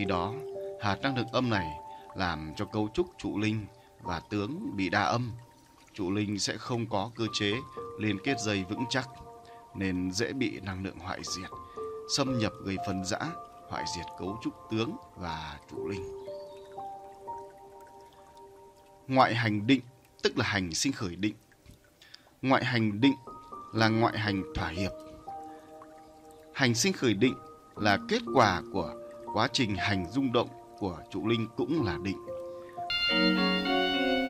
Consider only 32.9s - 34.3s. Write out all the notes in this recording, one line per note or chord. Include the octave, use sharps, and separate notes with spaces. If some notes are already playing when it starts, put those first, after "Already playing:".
Already playing: F5
F#3 A#3 D#4 A#4 C#5
F#3 C#4 G#4 F5
C#4 F#4 C#5 F5 F#5
C4 F#4 C5 F5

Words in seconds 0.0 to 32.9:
đó, hạt năng lượng âm này làm cho cấu trúc trụ linh và tướng bị đa âm. Trụ linh sẽ không có cơ chế liên kết dây vững chắc nên dễ bị năng lượng hoại diệt, xâm nhập gây phân rã, hoại diệt cấu trúc tướng và trụ linh. Ngoại hành định tức là hành sinh khởi định. Ngoại hành định là ngoại hành thỏa hiệp. Hành sinh khởi định là kết quả của quá trình hành rung động của trụ linh cũng là định.